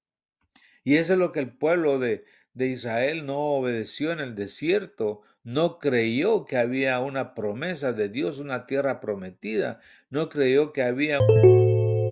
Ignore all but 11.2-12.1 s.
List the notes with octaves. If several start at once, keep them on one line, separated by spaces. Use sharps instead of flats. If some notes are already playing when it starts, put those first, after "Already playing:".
Already playing: A2 C5
A4
A2
F#4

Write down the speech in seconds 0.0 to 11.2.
Y eso es lo que el pueblo de, de Israel no obedeció en el desierto, no creyó que había una promesa de Dios, una tierra prometida, no creyó que había